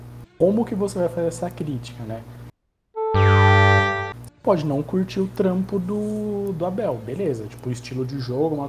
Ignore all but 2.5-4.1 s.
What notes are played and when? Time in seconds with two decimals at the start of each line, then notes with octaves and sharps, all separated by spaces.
2.97 A4
3.14 G2 G4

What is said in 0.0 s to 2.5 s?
como que você vai fazer essa crítica, né?